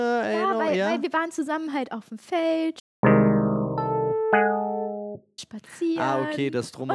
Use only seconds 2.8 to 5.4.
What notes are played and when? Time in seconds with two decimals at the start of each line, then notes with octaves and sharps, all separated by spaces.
3.03 C2 C3 D#3 G#3
3.78 A4
4.33 G#3 G#4 F#5